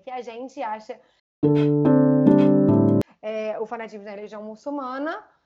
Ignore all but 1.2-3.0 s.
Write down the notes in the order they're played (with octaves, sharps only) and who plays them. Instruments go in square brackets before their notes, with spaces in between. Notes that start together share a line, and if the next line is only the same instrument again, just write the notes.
[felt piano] D3 A4
C4 D4
G3 D4
A2 D4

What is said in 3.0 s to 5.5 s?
é, o fanatismo da religião muçulmana